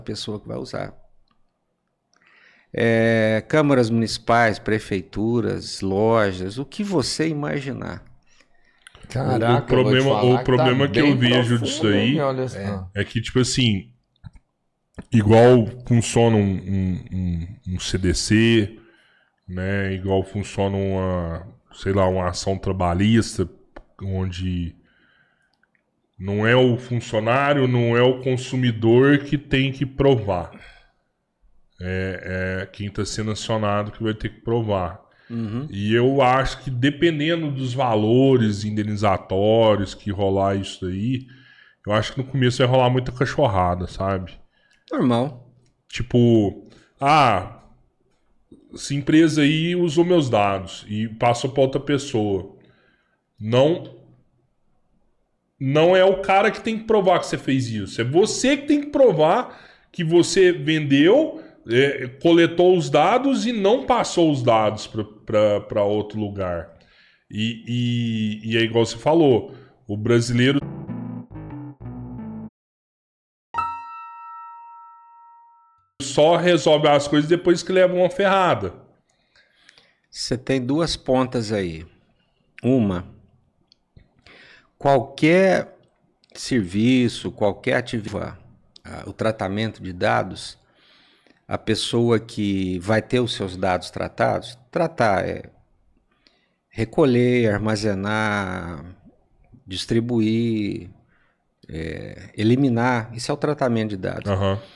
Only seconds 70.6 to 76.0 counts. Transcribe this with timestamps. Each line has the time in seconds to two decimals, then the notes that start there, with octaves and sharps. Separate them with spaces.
70.61 D2 C#3 E3 G3
70.88 A#2 F3 A3 B3
71.31 G#1 D#3
71.52 C3 D4
71.81 A#1 B2
72.18 G#1 A3
73.54 A#5 E6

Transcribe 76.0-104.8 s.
só resolve as coisas depois que leva uma ferrada. Você tem duas pontas aí. Uma, qualquer serviço, qualquer atividade, o tratamento de dados, a pessoa que vai ter os seus dados tratados, tratar é recolher, armazenar, distribuir, é, eliminar. Isso é o tratamento de dados. Uhum.